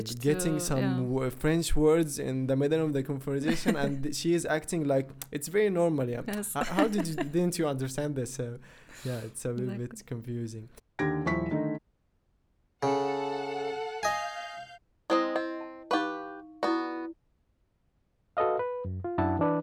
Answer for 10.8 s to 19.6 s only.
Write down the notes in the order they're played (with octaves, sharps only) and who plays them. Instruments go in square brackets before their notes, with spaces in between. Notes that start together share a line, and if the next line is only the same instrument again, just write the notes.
[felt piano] D#2 D3 G4 G#6 A#6 D7
D#1 F3 E4 C#6 B6
D3 D#3 A3 D#4
[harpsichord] C#3 [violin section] A4 F#5
[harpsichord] D#5 G#5 [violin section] F5 G6
[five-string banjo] G#3 C4 D#5 [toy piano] E4 C5
[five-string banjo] C4 [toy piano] D#5
[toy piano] A5
[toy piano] D#4 F5 C#6 [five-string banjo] G4 B4
[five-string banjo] B3 F#4 [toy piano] E4 D5
[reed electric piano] F#4 A4 B4 D#5 F5
B4
F#2
F4
F#2 D4 E4 F#5 A5
E3 D4 B4